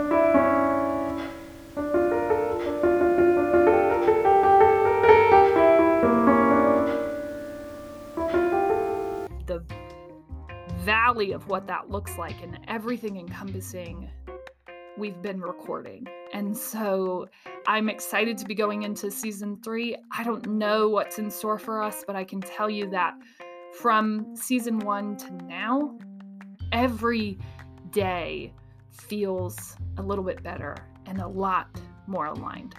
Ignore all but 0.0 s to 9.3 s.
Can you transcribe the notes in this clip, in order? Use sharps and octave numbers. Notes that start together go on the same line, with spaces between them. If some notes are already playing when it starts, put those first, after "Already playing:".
Already playing: D4
E4
C#4
D4
F4
A#4
A4
D4
F4
F4
F4
D4
F4
A4
G4
A#4
A4
G4
G4
A4
A#4
A#4
A4
G4
E4
E4
A#3
C#4
D4
E4
F4
G4
A4